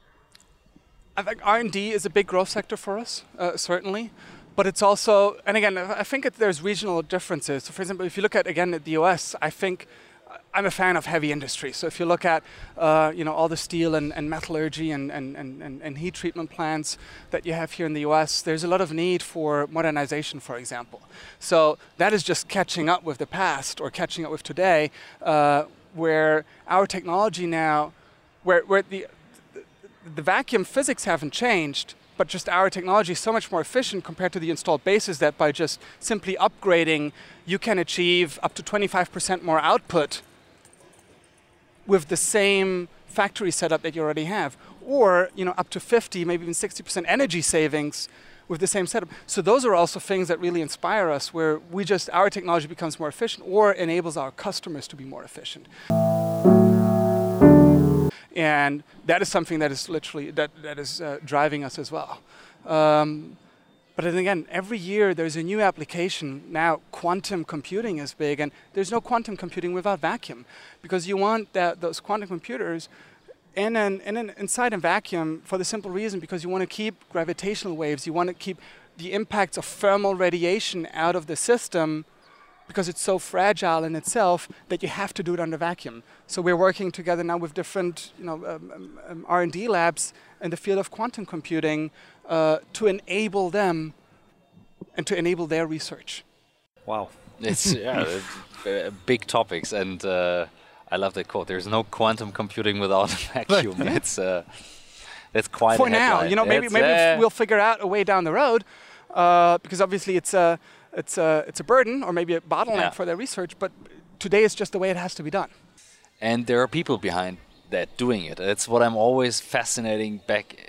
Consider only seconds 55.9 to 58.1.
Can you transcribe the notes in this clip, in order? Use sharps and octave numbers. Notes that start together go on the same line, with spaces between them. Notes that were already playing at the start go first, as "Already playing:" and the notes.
Already playing: A2 E3
A2 F#3
E2 D3 F#3 D4